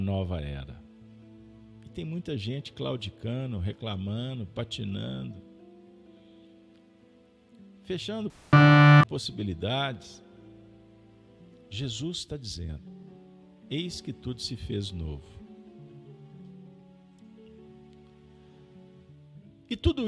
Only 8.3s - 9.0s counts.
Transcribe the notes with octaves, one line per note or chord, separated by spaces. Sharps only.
D3